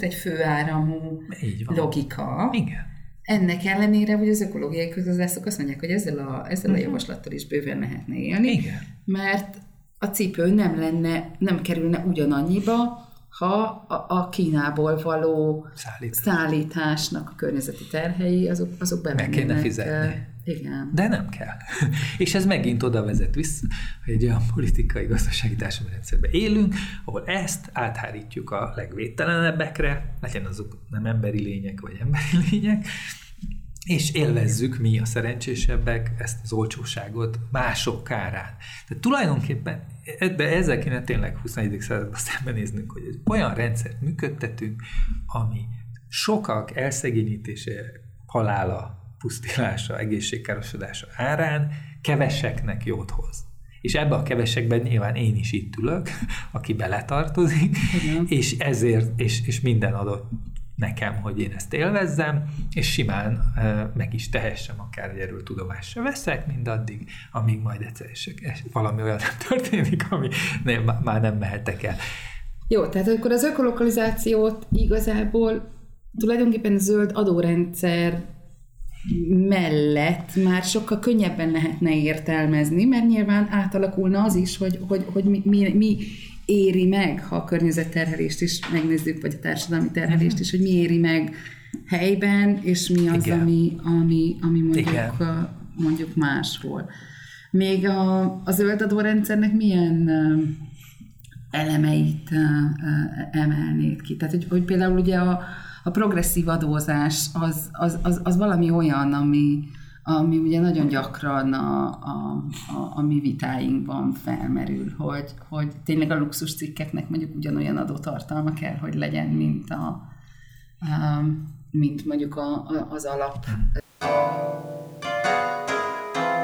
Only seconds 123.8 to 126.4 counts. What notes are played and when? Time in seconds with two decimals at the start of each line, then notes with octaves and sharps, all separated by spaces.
124.01 A#2 D3 E3 B3
125.02 F4 D5
125.24 B3 F#4 G#4 F5 A#5
125.68 G#3 E4 G#4 A#4
126.14 E3 F3 C4 F4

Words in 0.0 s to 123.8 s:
egy főáramú logika. Igen. Ennek ellenére, hogy az ökológiai közgazdászok azt mondják, hogy ezzel a, ezzel a mhm. javaslattal is bőven lehetne élni, Igen. mert a cipő nem lenne, nem kerülne ugyanannyiba, ha a, a Kínából való Szállítás. szállításnak a környezeti terhei, azok, azok bemennének. Meg kéne fizetni. Igen. De nem kell. És ez megint oda vezet vissza, hogy egy olyan politikai, gazdasági társadalmi rendszerben élünk, ahol ezt áthárítjuk a legvédtelenebbekre, legyen azok nem emberi lények, vagy emberi lények, és élvezzük mi a szerencsésebbek ezt az olcsóságot mások kárán. Tehát tulajdonképpen de ezzel kéne tényleg 21. században szembenéznünk, hogy egy olyan rendszert működtetünk, ami sokak elszegényítése, halála, pusztítása, egészségkárosodása árán keveseknek jót hoz. És ebbe a kevesekben nyilván én is itt ülök, aki beletartozik, Igen. és ezért, és, és minden adott nekem, hogy én ezt élvezzem, és simán e, meg is tehessem, akár egy erről tudomást se veszek, mindaddig, amíg majd egyszer valami olyan nem történik, ami nem, már nem mehetek el. Jó, tehát akkor az ökolokalizációt igazából tulajdonképpen zöld adórendszer mellett már sokkal könnyebben lehetne értelmezni, mert nyilván átalakulna az is, hogy, hogy, hogy mi, mi, mi éri meg, ha a környezetterhelést is megnézzük, vagy a társadalmi terhelést is, hogy mi éri meg helyben, és mi az, ami, ami, ami mondjuk, Igen. mondjuk máshol. Még a, a zöld adórendszernek milyen elemeit emelnéd ki? Tehát, hogy, hogy például ugye a, a progresszív adózás az, az, az, az valami olyan, ami, ami ugye nagyon gyakran a, a, a, a mi vitáinkban felmerül, hogy, hogy tényleg a luxus cikkeknek mondjuk ugyanolyan adótartalma kell, hogy legyen, mint a, a mint mondjuk a, a, az alap